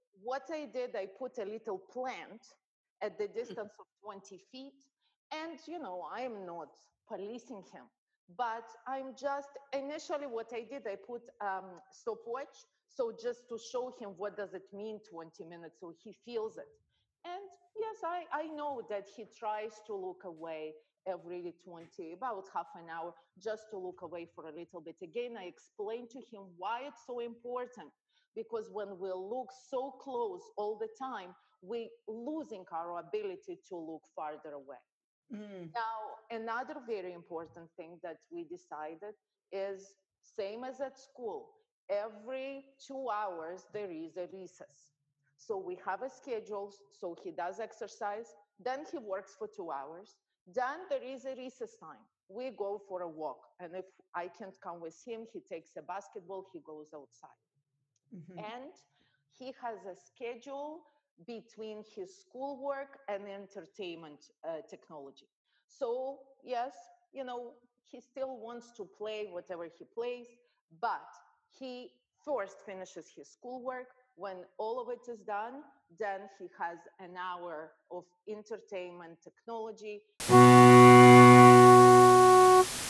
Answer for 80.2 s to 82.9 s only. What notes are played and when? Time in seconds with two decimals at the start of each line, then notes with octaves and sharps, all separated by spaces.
80.31 B2 F#4